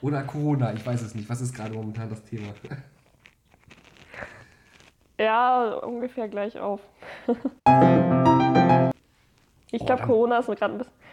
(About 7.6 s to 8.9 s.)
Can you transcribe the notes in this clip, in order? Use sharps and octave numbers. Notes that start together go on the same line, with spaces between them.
C3 G#5
F3
F3
C3
E4 A#5
C3 G5
F3 G5
C3 G#5